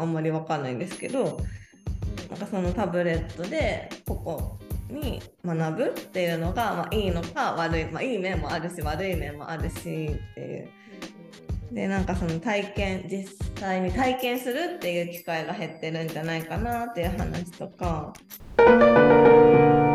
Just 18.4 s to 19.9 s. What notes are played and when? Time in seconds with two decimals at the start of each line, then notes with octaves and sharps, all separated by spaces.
18.59 A#4
18.66 A#3 B4
18.81 D5
18.96 D3 B4
19.10 A#4
19.25 D3 A#4
19.53 D3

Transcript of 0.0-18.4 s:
あんまり分かんないんですけどなんかそのタブレットでここに学ぶっていうのが、まあ、いいのか悪い、まあ、いい面もあるし悪い面もあるしっていうでなんかその体験実際に体験するっていう機会が減ってるんじゃないかなっていう話とか